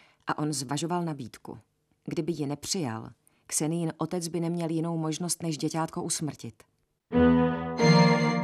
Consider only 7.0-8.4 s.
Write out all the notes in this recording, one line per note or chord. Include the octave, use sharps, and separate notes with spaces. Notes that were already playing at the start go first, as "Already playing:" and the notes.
E2 B3
D#3 F3 A#3 A#4 D5 C7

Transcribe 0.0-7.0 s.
a on zvažoval nabídku. Kdyby ji nepřijal, Ksenín otec by neměl jinou možnost, než děťátko usmrtit.